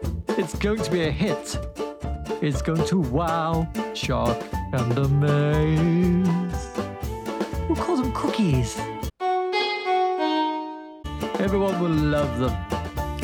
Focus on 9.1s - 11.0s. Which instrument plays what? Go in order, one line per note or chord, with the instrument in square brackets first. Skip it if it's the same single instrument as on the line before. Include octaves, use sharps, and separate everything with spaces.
[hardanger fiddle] F#4
G#4
F#4
D#4